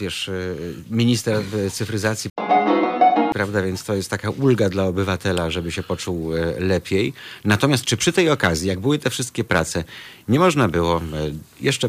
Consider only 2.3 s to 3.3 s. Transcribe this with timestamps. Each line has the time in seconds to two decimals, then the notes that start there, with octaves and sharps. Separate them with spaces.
2.38 G#3 G#4
2.49 G#3 G#4 F#5
2.66 D#4 E4 F#4 B4 C5
2.83 B3
3.01 F#5
3.16 A#3 D#4 G#5